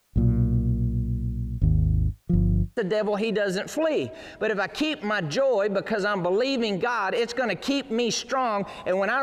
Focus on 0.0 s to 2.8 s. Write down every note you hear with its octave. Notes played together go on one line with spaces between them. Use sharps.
B1 A#2
G#1 D#2
G1 F3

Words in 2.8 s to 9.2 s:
the devil, he doesn't flee. But if I keep my joy because I'm believing God, it's going to keep me strong, and when I